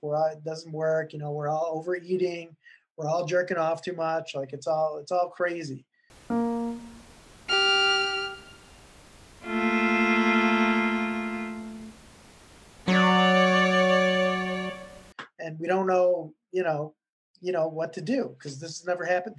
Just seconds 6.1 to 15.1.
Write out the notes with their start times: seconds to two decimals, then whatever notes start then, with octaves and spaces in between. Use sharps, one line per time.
6.30 A#3
7.49 G4 F6
9.46 A3 A#3 F4
12.88 F#3 C#5 D5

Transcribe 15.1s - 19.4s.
and we don't know. You know, you know what to do because this has never happened.